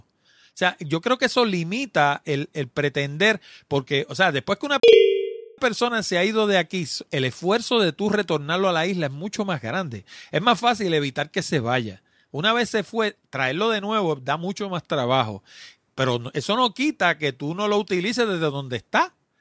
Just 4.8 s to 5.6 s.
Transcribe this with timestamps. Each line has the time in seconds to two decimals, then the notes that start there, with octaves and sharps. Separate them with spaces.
4.83 A#4
4.88 A4
4.93 G4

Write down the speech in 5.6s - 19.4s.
persona se ha ido de aquí, el esfuerzo de tú retornarlo a la isla es mucho más grande. Es más fácil evitar que se vaya. Una vez se fue, traerlo de nuevo da mucho más trabajo. Pero eso no quita que tú no lo utilices desde donde está